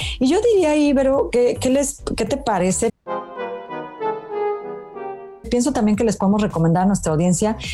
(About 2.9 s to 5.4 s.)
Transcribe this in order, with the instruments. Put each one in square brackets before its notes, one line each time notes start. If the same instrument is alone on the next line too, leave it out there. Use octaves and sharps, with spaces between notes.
[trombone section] C3 F3 G#3 C4 C5
A#2 G3 A#3 B4
D#3 F#3 B3 B4
C#3 E3 G#3 A4
A#2 F#3 A#3 G#4
E3 G3 B3
C#3 F#3 A#3 G4